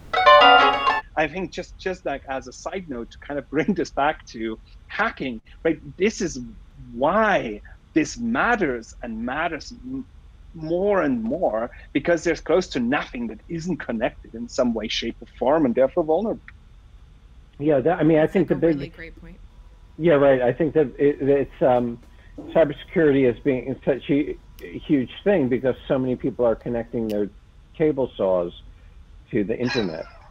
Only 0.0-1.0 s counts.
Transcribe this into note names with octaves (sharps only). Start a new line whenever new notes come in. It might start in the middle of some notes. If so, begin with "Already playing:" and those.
E5 F#5
D5 F#5 C6 D6
B3 C#4 F5 B5
C4 C#4 F#4 G#4
C#5
A5 C6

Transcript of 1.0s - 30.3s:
i think just just like as a side note to kind of bring this back to hacking right this is why this matters and matters m- more and more because there's close to nothing that isn't connected in some way shape or form and therefore vulnerable yeah, that, I mean, I think the a big really great point. Yeah, right. I think that it, it's um, cybersecurity is being such a, a huge thing because so many people are connecting their table saws to the internet.